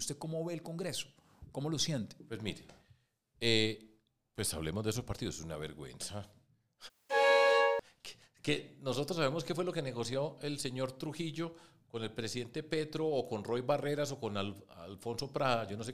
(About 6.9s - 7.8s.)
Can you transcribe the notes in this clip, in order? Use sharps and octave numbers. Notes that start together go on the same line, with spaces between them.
A#4 C#5 G#5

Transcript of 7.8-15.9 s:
que nosotros sabemos qué fue lo que negoció el señor Trujillo con el presidente Petro o con Roy Barreras o con Alfonso Prada, yo no sé